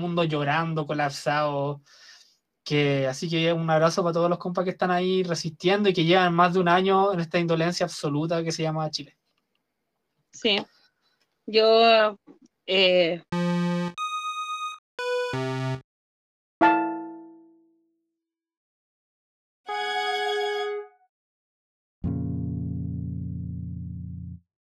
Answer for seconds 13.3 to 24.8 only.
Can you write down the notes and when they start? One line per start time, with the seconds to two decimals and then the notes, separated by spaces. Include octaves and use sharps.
13.32 F3
13.98 D#6
14.99 B4
15.33 C3
16.61 E4 F5 A5
19.69 G#4 F#5 G#6
22.04 F2 A#2 C#3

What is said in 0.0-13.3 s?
mundo llorando, colapsado. Que, así que un abrazo para todos los compas que están ahí resistiendo y que llevan más de un año en esta indolencia absoluta que se llama Chile. Sí, yo eh,